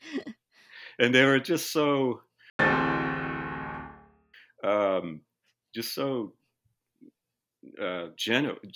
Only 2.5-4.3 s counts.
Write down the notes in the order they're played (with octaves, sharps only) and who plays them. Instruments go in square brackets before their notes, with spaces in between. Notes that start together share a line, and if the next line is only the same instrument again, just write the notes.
[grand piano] D1 A1 D2 C4 A6